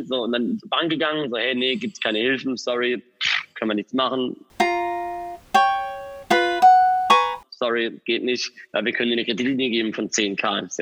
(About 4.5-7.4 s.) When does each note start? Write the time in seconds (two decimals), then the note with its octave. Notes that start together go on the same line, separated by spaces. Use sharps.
4.60 F4 A#5
5.54 C#5 G5
6.30 F4 B4 B5
6.62 F#5
7.10 B4 G#5 A#5 C#6